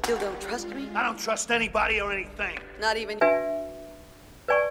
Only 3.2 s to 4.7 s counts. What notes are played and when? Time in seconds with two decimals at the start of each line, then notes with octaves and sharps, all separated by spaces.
3.21 D4 F#4 B4 E5 G#5
4.48 B4 D5 G#5 C#6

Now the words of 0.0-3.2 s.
still don't trust me? I don't trust anybody or anything. Not even